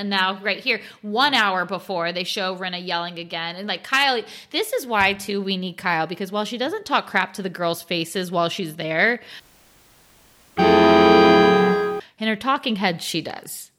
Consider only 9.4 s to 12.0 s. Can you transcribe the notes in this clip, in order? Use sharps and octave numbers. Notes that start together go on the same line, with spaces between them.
F2 F#3 A3 E4 G#4 A4 G5